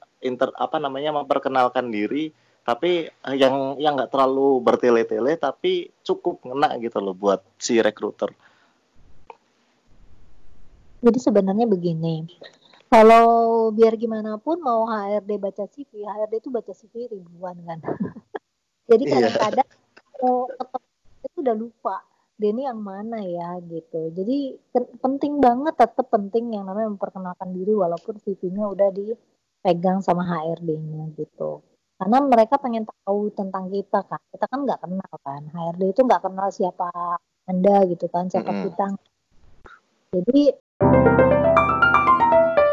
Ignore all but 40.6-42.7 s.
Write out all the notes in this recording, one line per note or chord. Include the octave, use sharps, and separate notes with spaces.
E2 C3 G3 D5
C5
A#4
C5
D5
E5
D6
E6
F6
D6
C6
A#5
E5
D5